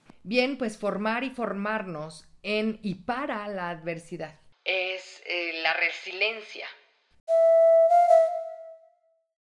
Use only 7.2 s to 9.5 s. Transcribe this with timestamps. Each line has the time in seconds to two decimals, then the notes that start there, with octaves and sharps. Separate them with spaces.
7.29 E5
7.89 F5
8.09 E5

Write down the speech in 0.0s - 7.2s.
Bien, pues formar y formarnos en y para la adversidad es eh, la resiliencia.